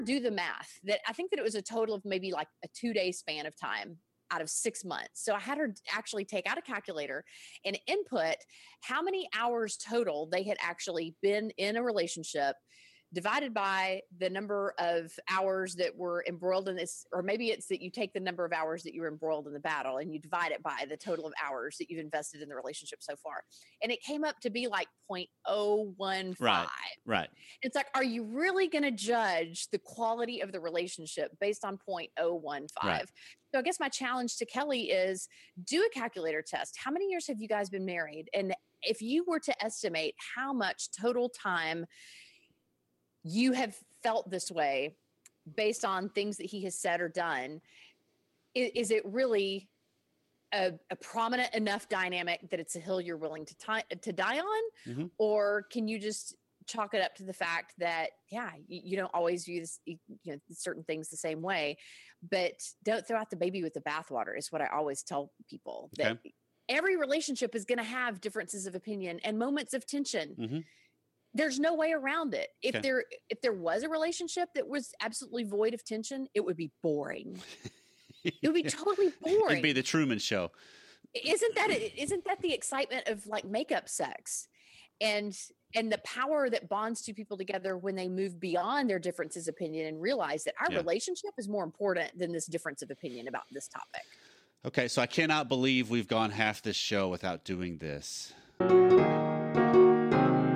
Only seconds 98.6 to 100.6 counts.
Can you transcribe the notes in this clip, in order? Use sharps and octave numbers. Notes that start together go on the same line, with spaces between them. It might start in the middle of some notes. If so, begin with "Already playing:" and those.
Already playing: A#2 F#3 C#4
F#4
F#4
D#3 A#3 D#4 G#4
D#3 A#3 D#4 F#4
F#4
C3 D#3 F#3 C4 G#4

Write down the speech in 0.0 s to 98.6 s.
do the math that i think that it was a total of maybe like a two day span of time out of six months. So I had her actually take out a calculator and input how many hours total they had actually been in a relationship divided by the number of hours that were embroiled in this, or maybe it's that you take the number of hours that you were embroiled in the battle and you divide it by the total of hours that you've invested in the relationship so far. And it came up to be like 0.015. Right. Right. It's like, are you really going to judge the quality of the relationship based on 0.015? Right. So I guess my challenge to Kelly is do a calculator test. How many years have you guys been married? And if you were to estimate how much total time you have felt this way based on things that he has said or done, is, is it really a, a, prominent enough dynamic that it's a hill you're willing to tie, to die on, Mhm. or can you just chalk it up to the fact that yeah, you, you don't always view this, you know, certain things the same way, but don't throw out the baby with the bathwater is what I always tell people. That every relationship is going to have differences of opinion and moments of tension. Mhm. There's no way around it. If Okay. there if there was a relationship that was absolutely void of tension, it would be boring. It would be totally boring. It'd be the Truman Show. isn't that isn't that the excitement of like makeup sex and and the power that bonds two people together when they move beyond their differences of opinion and realize that our Yeah. relationship is more important than this difference of opinion about this topic Okay, so I cannot believe we've gone half this show without doing this.